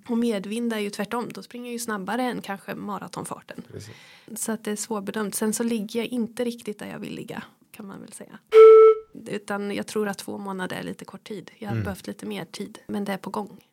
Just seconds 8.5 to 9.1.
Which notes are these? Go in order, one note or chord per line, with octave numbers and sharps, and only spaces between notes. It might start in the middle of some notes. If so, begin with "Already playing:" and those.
A4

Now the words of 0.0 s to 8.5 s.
Och medvind är ju tvärtom, då springer jag ju snabbare än kanske maratonfarten. Precis. Så att det är svårbedömt. Sen så ligger jag inte riktigt där jag vill ligga kan man väl säga.